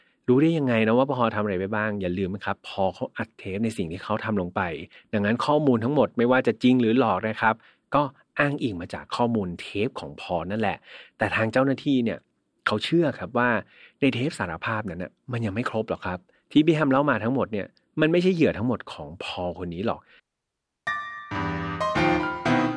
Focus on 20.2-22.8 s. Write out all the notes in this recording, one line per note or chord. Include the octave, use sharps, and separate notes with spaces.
D6 A6 A#6
E2 G2
D#5 C6
D1 D#2 F3 F4 G5
B5 F6
B2 D#3 B3 C4 E4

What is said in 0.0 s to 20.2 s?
รู้ได้ยังไงนะว่าพอทำอะไรไปบ้าง อย่าลืมนะครับ พอเขาอัดเทปในสิ่งที่เขาทำลงไปดังนั้นข้อมูลทั้งหมดไม่ว่าจะจริงหรือหลอกนะครับก็อ้างอิงมาจากข้อมูลเทปของพอนั่นแหละแต่ทางเจ้าหน้าที่เนี่ยเขาเชื่อครับว่าในเทปสารภาพนั้นนะมันยังไม่ครบหรอกครับที่พี่แฮมเล่ามาทั้งหมดเนี่ยมันไม่ใช่เหยื่อทั้งหมดของพอคนนี้หรอก